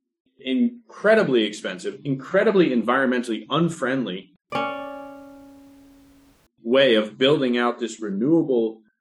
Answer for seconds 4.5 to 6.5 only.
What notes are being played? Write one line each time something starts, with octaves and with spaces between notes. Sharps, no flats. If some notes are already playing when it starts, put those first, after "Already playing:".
C#4 D5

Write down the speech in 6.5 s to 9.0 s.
way of building out this renewable